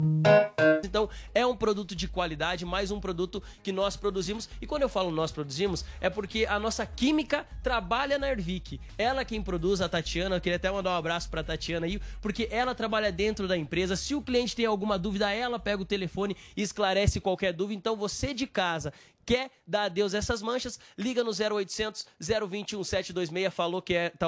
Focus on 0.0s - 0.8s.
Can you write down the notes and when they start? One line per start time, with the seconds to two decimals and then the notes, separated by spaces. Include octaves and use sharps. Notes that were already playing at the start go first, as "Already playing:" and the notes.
Already playing: D#3
0.25 G#3 B3
0.58 D#3